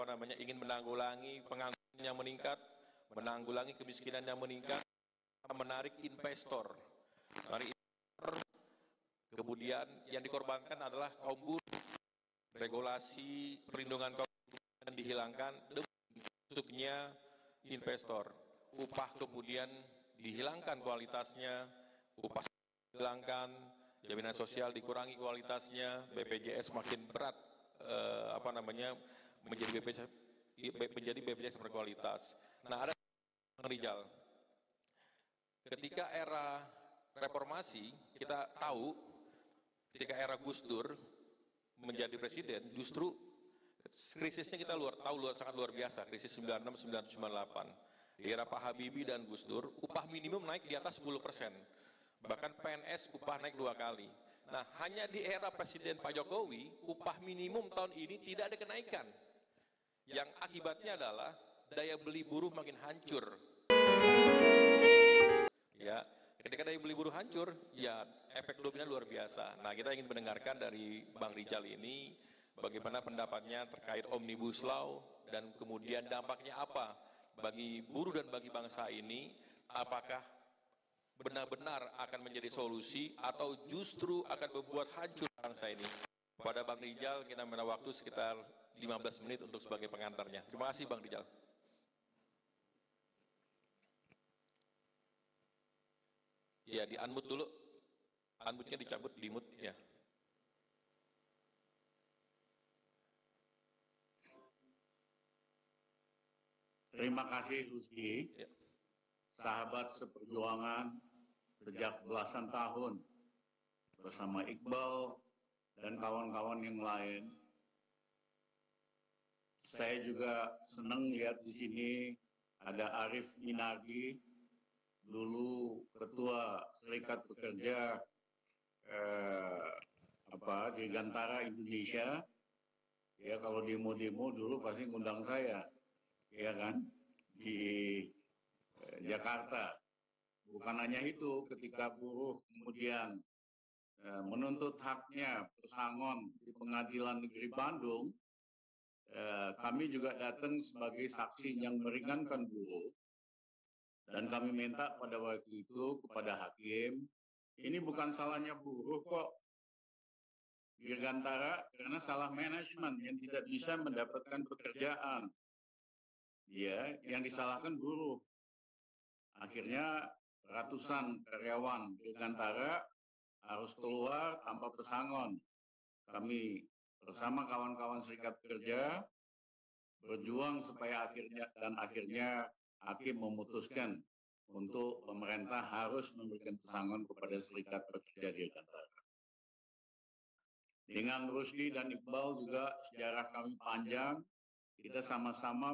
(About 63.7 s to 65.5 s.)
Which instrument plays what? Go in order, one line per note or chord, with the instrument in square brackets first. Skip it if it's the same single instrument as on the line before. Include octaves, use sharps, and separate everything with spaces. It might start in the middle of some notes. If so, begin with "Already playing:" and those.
Already playing: [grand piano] G#3 A#3 [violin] B4
[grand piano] G3
[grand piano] G#3 [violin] G#4
[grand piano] B3
A#3
C#4
[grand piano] E4 [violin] A#4
[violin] A#4
[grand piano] G4
G#4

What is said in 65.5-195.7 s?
ya ketika daya beli buruh hancur ya efek dominan luar biasa. Nah kita ingin mendengarkan dari Bang Rijal ini bagaimana pendapatnya terkait Omnibus Law dan kemudian dampaknya apa bagi buruh dan bagi bangsa ini. Apakah benar-benar akan menjadi solusi atau justru akan membuat hancur bangsa ini? Pada Bang Rijal kita minta waktu sekitar 15 menit untuk sebagai pengantarnya. Terima kasih Bang Rijal Ya, di unmute dulu. Unmute-nya dicabut, di mute ya. Terima kasih Husni, Ya. sahabat seperjuangan sejak belasan tahun bersama Iqbal dan kawan-kawan yang lain. Saya juga senang lihat di sini ada Arif Minardi, dulu ketua Serikat Pekerja eh, apa di Gantara Indonesia. Ya kalau demo-demo dulu pasti ngundang saya, ya kan di eh, Jakarta. Bukan hanya itu, ketika buruh kemudian eh, menuntut haknya pesangon di Pengadilan Negeri Bandung, eh, kami juga datang sebagai saksi yang meringankan buruh dan kami minta pada waktu itu kepada hakim, ini bukan salahnya buruh kok. Dirgantara karena salah manajemen yang tidak bisa mendapatkan pekerjaan. Ya, yang disalahkan buruh. Akhirnya ratusan karyawan Dirgantara harus keluar tanpa pesangon. Kami bersama kawan-kawan serikat pekerja berjuang supaya akhirnya dan akhirnya hakim memutuskan untuk pemerintah harus memberikan pesangon kepada serikat pekerja Dirgantara. Dengan Rusdi dan Iqbal juga sejarah kami panjang, kita sama-sama